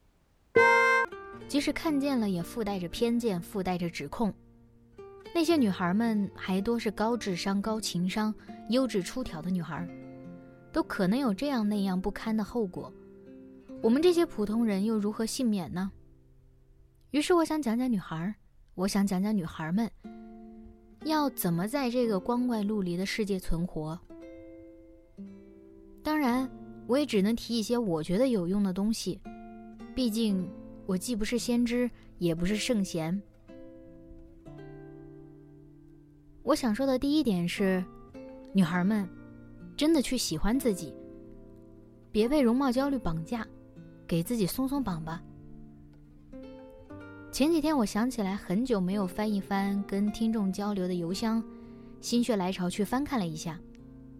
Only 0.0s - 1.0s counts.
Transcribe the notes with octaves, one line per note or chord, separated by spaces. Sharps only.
A#4 C5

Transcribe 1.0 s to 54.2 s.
即使看见了，也附带着偏见，附带着指控。那些女孩们还多是高智商、高情商、优质出挑的女孩，都可能有这样那样不堪的后果。我们这些普通人又如何幸免呢？于是，我想讲讲女孩。我想讲讲女孩们要怎么在这个光怪陆离的世界存活。当然，我也只能提一些我觉得有用的东西，毕竟我既不是先知，也不是圣贤。我想说的第一点是，女孩们真的去喜欢自己，别被容貌焦虑绑架，给自己松松绑吧。前几天我想起来很久没有翻一翻跟听众交流的邮箱，心血来潮去翻看了一下，